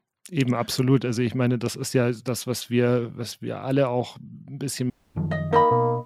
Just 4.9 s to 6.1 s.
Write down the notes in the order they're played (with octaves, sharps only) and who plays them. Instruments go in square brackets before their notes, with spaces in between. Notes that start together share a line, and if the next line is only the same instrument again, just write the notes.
[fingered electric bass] F#2 D#3 F3
[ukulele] D#5
[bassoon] A#3 [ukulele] D#4 D#5 B5
[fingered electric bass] B2 [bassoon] A#3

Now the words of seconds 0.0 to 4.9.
Eben absolut. Also ich meine, das ist ja das, was wir, was wir alle auch ein bisschen